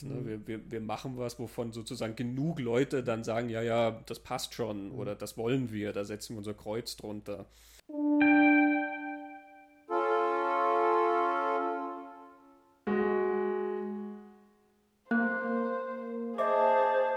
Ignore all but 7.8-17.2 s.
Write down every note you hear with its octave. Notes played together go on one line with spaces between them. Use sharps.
D4
G5
C#4 F4 A4
G#3 F#4
A#3 C5 F#6
G#4 C5 D#5 E5 A5 D6